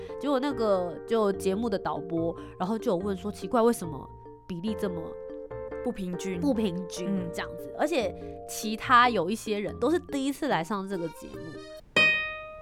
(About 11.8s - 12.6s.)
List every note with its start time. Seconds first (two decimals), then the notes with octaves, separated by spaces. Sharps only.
11.96 D#5